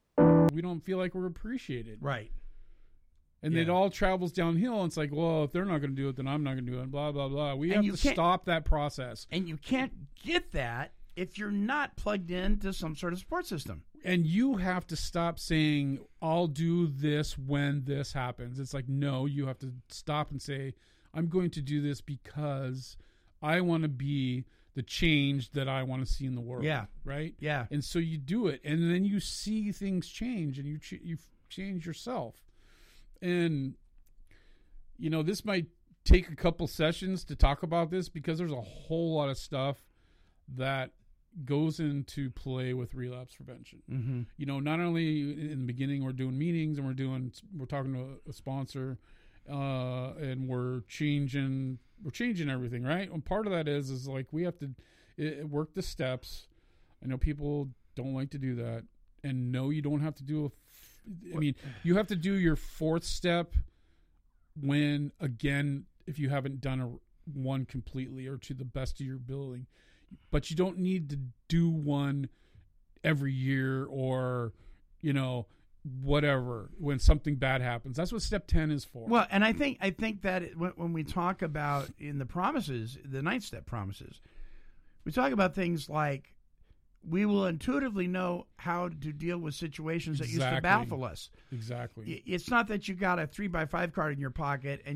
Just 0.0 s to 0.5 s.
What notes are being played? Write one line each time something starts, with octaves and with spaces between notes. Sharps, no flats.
E2 E3 D4 B4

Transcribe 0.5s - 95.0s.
we don't feel like we're appreciated, Right. And it all travels downhill. And it's like, well, if they're not going to do it, then I'm not going to do it. Blah blah blah. We And have to stop that process. And you can't get that if you're not plugged into some sort of support system. and you have to stop saying i'll do this when this happens it's like no you have to stop and say i'm going to do this because i want to be the change that i want to see in the world Yeah. right Yeah. and so you do it and then you see things change and you ch- you change yourself and you know this might take a couple sessions to talk about this because there's a whole lot of stuff that goes into play with relapse prevention. Mm-hmm. You know, not only in the beginning we're doing meetings and we're doing we're talking to a sponsor, uh, and we're changing we're changing everything, right? And part of that is is like we have to it, work the steps. I know people don't like to do that, and no, you don't have to do a. I mean, you have to do your fourth step when again if you haven't done a one completely or to the best of your ability. But you don't need to do one every year or you know whatever when something bad happens. That's what step 10 is for. Well, and I think I think that when we talk about in the promises, the ninth step promises, we talk about things like we will intuitively know how to deal with situations that used to baffle us. exactly It's not that you got a three by five card in your pocket and